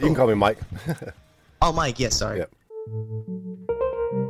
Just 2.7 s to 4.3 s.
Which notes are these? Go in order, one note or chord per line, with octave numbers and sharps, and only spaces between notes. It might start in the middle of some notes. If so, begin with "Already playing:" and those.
Already playing: A4
A2
F#3
C2 A#4
C5
A#4
C3 G3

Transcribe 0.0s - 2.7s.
You can call me Mike. Oh, Mike. Yes, sorry. Yep.